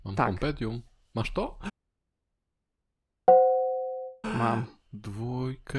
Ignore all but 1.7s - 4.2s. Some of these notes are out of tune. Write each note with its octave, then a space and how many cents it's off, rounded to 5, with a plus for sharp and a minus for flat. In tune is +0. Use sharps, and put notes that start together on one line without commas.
C5 -15 F#5 +0